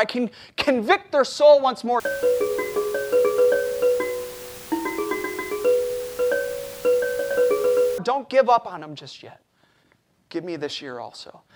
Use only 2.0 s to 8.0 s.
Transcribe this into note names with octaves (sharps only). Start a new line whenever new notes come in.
C#5
B4
G#4
F#4
G#4
C#5
B4
G#4
B4
C#5
B4
F#4
E4
F#4
G#4
F#4
F#4
F#4
G#4
B4
B4
C#5
B4
C#5
C#5
C#5
B4
G#4
B4
B4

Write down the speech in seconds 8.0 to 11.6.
Don't give up on them just yet. Give me this year also.